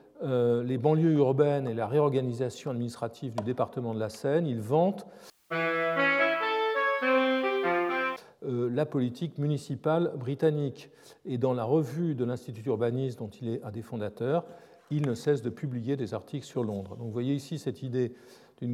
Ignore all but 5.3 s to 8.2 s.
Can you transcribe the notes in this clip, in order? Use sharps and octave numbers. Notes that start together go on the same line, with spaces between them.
E3
C#4
E4
A4
C#5
C4
G4
F3
C4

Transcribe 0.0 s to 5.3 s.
euh, les banlieues urbaines et la réorganisation administrative du département de la Seine, il vante